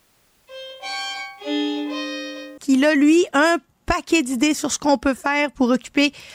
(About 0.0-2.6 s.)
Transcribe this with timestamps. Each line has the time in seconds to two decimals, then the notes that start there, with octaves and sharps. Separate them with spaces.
0.49 C5
0.82 G5 C#6
1.40 D4 G#4
1.87 C5 D#5